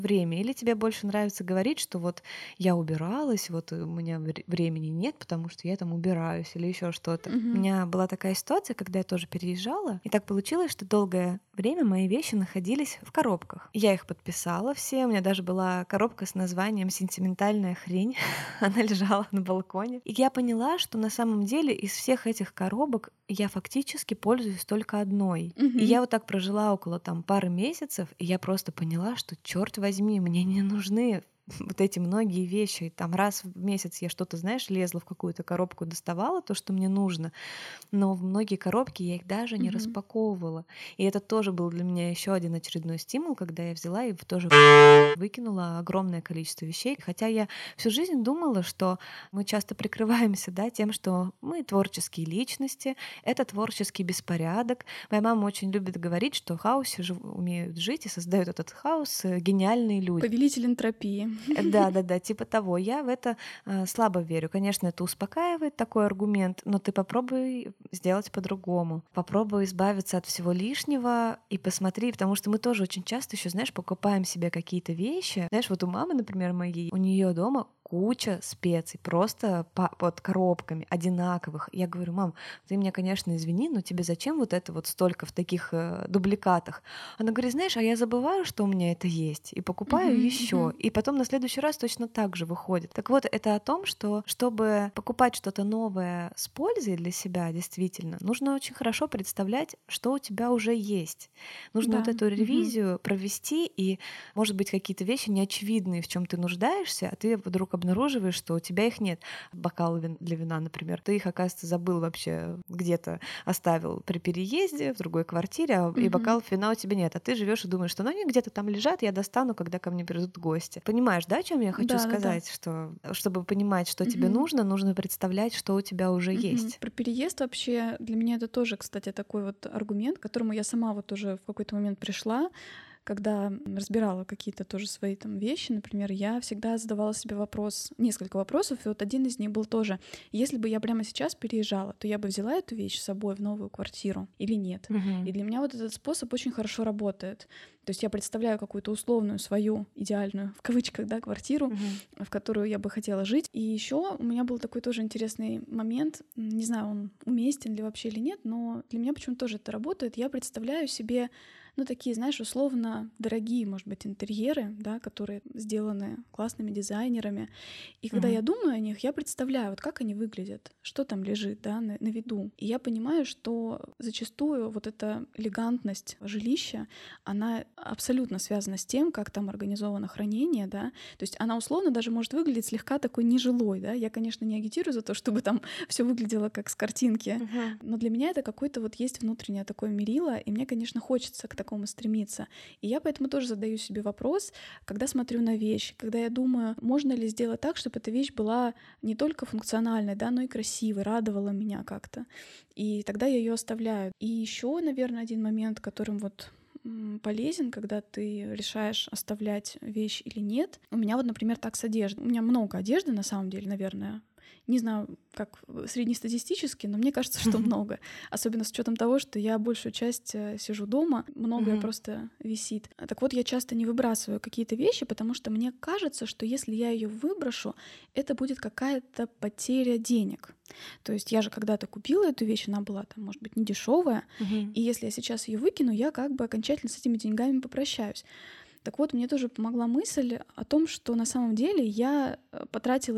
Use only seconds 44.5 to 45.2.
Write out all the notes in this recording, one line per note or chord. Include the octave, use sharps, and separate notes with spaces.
D3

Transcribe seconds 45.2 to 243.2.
выкинула огромное количество вещей. Хотя я всю жизнь думала, что мы часто прикрываемся да, тем, что мы творческие личности, это творческий беспорядок. Моя мама очень любит говорить, что в хаосе умеют жить и создают этот хаос э, гениальные люди. Повелитель энтропии. Да, да, да-да, типа того. Я в это э, слабо верю. Конечно, это успокаивает такой аргумент, но ты попробуй сделать по-другому. Попробуй избавиться от всего лишнего и посмотри, потому что мы тоже очень часто еще, знаешь, покупаем себе какие-то вещи. Знаешь, вот у мамы, например, моей, у нее дома куча специй, просто по, под коробками, одинаковых. Я говорю, мам, ты меня, конечно, извини, но тебе зачем вот это вот столько в таких э, дубликатах? Она говорит, знаешь, а я забываю, что у меня это есть, и покупаю mm-hmm, еще, mm-hmm. и потом на следующий раз точно так же выходит. Так вот, это о том, что чтобы покупать что-то новое с пользой для себя, действительно, нужно очень хорошо представлять, что у тебя уже есть. Нужно да. вот эту ревизию mm-hmm. провести, и, может быть, какие-то вещи неочевидные, в чем ты нуждаешься, а ты вдруг обнаруживаешь, что у тебя их нет. Бокал для вина, например. Ты их, оказывается, забыл вообще где-то оставил при переезде в другой квартире, а и бокал вина у тебя нет. А ты живешь и думаешь, что ну, они где-то там лежат, я достану, когда ко мне придут гости. Понимаешь, да, о чем я хочу да, сказать? Да. Что чтобы понимать, что угу. тебе нужно, нужно представлять, что у тебя уже угу. есть. Про переезд вообще для меня это тоже, кстати, такой вот аргумент, к которому я сама вот уже в какой-то момент пришла когда разбирала какие-то тоже свои там вещи, например, я всегда задавала себе вопрос, несколько вопросов, и вот один из них был тоже, если бы я прямо сейчас переезжала, то я бы взяла эту вещь с собой в новую квартиру или нет? Угу. И для меня вот этот способ очень хорошо работает. То есть я представляю какую-то условную свою идеальную, в кавычках, да, квартиру, угу. в которую я бы хотела жить. И еще у меня был такой тоже интересный момент, не знаю, он уместен ли вообще или нет, но для меня почему-то тоже это работает. Я представляю себе ну, такие, знаешь, условно дорогие, может быть, интерьеры, да, которые сделаны классными дизайнерами. И когда mm-hmm. я думаю о них, я представляю, вот как они выглядят, что там лежит, да, на, на виду. И я понимаю, что зачастую вот эта элегантность жилища, она абсолютно связана с тем, как там организовано хранение, да. То есть она условно даже может выглядеть слегка такой нежилой, да. Я, конечно, не агитирую за то, чтобы там все выглядело как с картинки, mm-hmm. но для меня это какой-то вот есть внутреннее такое мерило, и мне, конечно, хочется к такому стремиться. И я поэтому тоже задаю себе вопрос, когда смотрю на вещь, когда я думаю, можно ли сделать так, чтобы эта вещь была не только функциональной, да, но и красивой, радовала меня как-то. И тогда я ее оставляю. И еще, наверное, один момент, которым вот полезен, когда ты решаешь оставлять вещь или нет. У меня вот, например, так с одеждой. У меня много одежды, на самом деле, наверное. Не знаю, как среднестатистически, но мне кажется, что много. Особенно с учетом того, что я большую часть э, сижу дома, многое просто висит. Так вот, я часто не выбрасываю какие-то вещи, потому что мне кажется, что если я ее выброшу, это будет какая-то потеря денег. То есть я же когда-то купила эту вещь, она была там, может быть, не дешевая, и если я сейчас ее выкину, я как бы окончательно с этими деньгами попрощаюсь. Так вот, мне тоже помогла мысль о том, что на самом деле я э, потратила